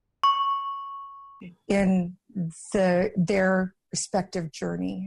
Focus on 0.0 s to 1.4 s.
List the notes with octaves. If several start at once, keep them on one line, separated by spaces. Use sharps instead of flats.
C#6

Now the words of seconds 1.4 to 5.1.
in the their respective journey.